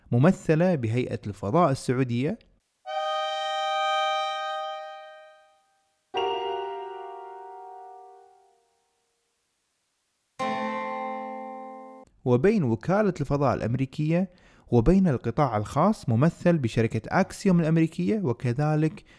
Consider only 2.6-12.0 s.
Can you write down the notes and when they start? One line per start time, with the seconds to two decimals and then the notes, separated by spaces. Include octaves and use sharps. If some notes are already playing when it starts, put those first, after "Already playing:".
2.88 D#5 G5
6.14 F#4 G4 A#4 F5 F7
10.39 A3 C4